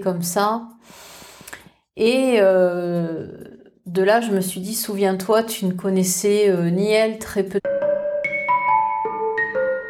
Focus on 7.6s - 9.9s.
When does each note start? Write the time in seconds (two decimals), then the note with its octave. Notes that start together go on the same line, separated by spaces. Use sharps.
7.65 C#5
7.82 D5
8.24 C#7
8.49 B5
8.68 A5
9.05 A4
9.38 A#6
9.55 C5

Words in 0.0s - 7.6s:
comme ça. Et euh, de là, je me suis dit, souviens-toi, tu ne connaissais euh, ni elle, très peu